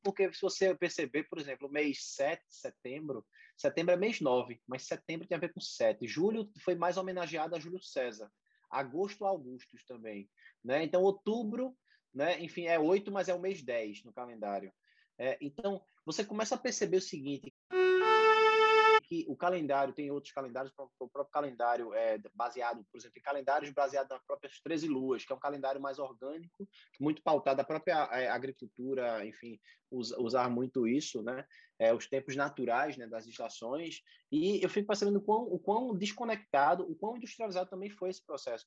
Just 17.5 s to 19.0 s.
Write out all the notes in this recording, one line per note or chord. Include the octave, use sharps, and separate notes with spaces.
F#4
A4